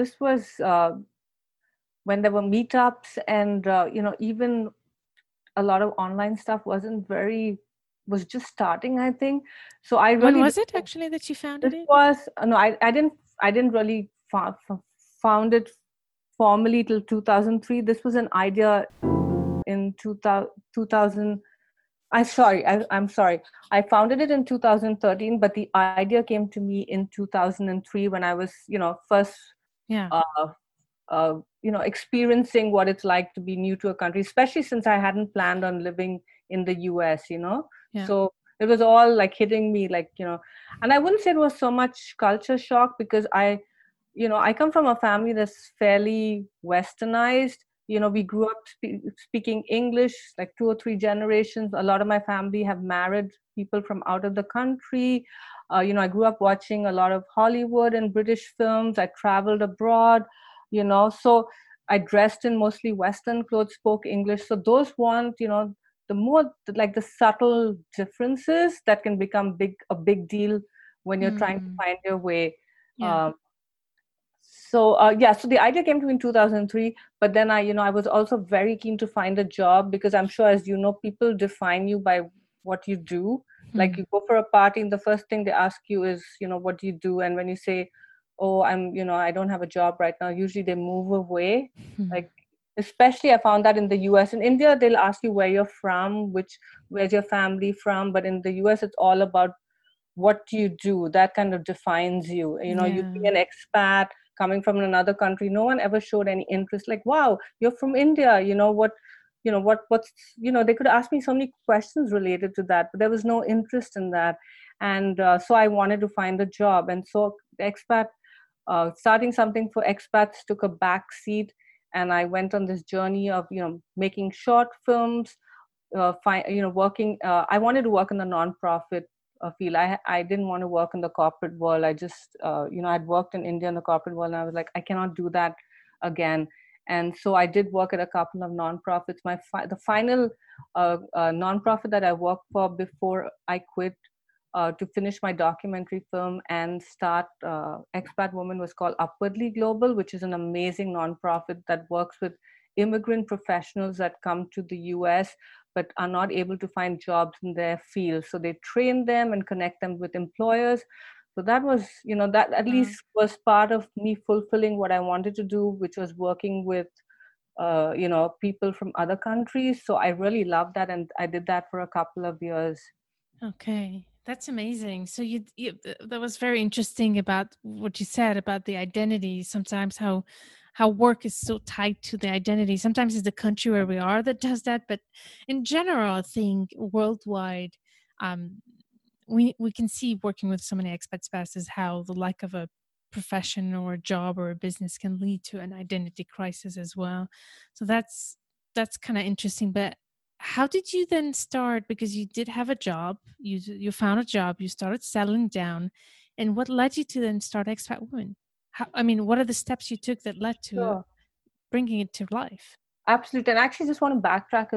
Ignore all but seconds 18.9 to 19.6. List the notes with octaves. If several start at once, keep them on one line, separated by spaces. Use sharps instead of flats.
F2 C#3 F#3 A#3 E4
F4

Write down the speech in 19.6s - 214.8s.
in 2000, 2000 I'm sorry, I, am sorry. I founded it in 2013, but the idea came to me in 2003 when I was, you know, first, yeah, uh, uh, you know, experiencing what it's like to be new to a country, especially since I hadn't planned on living in the U.S. You know, yeah. so it was all like hitting me, like you know, and I wouldn't say it was so much culture shock because I, you know, I come from a family that's fairly westernized you know we grew up spe- speaking english like two or three generations a lot of my family have married people from out of the country uh, you know i grew up watching a lot of hollywood and british films i traveled abroad you know so i dressed in mostly western clothes spoke english so those want you know the more like the subtle differences that can become big a big deal when you're mm. trying to mm. find your way yeah. um, so uh, yeah so the idea came to me in 2003 but then i you know i was also very keen to find a job because i'm sure as you know people define you by what you do mm-hmm. like you go for a party and the first thing they ask you is you know what do you do and when you say oh i'm you know i don't have a job right now usually they move away mm-hmm. like especially i found that in the us in india they'll ask you where you're from which where's your family from but in the us it's all about what you do that kind of defines you you know yeah. you be an expat coming from another country no one ever showed any interest. Like wow you're from india you know what you know what what's you know they could ask me so many questions related to that but there was no interest in that. And uh, so i wanted to find a job. And so expat uh, starting something for expats took a back seat and i went on this journey of you know making short films uh, fi- you know working uh, i wanted to work in the nonprofit uh, I, I didn't want to work in the corporate world. I just uh, you know i'd worked in india in the corporate world and i was like i cannot do that again. And so i did work at a couple of nonprofits. My fi- the final uh, uh, nonprofit that i worked for before i quit uh, to finish my documentary film and start uh, expat woman was called upwardly global which is an amazing nonprofit that works with immigrant professionals that come to the us but are not able to find jobs in their field. So they train them and connect them with employers. So that was you know that at mm. least was part of me fulfilling what i wanted to do which was working with uh, you know people from other countries. So i really loved that and i did that for a couple of years. Okay that's amazing. So you, you that was very interesting about what you said about the identity sometimes how how work is so tied to the identity. Sometimes it's the country where we are that does that but in general i think worldwide um, we we can see working with so many expat spouses how the lack of a profession or a job or a business can lead to an identity crisis as well. So that's that's kind of interesting but how did you then start because you did have a job you you found a job you started settling down and what led you to then start expat woman how, i mean what are the steps you took that led to sure. bringing it to life? Absolutely and I actually just want to backtrack a